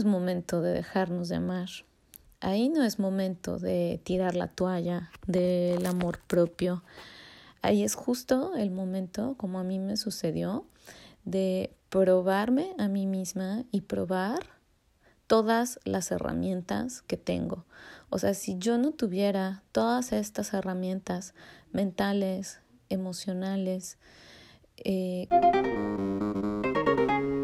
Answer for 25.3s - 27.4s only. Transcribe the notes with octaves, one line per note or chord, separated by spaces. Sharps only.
C3 F4
F4
C3 G4
A#4
A#2
G#2
G2
G#2
G2
G#2
C3 C5
D#3 A#4 C#5
C#3 A#4 C#5
C3 A#4
C#3 G#4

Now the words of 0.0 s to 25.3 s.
es momento de dejarnos de amar Ahí no es momento de tirar la toalla del amor propio. Ahí es justo el momento, como a mí me sucedió, de probarme a mí misma y probar todas las herramientas que tengo. O sea, si yo no tuviera todas estas herramientas mentales, emocionales, eh,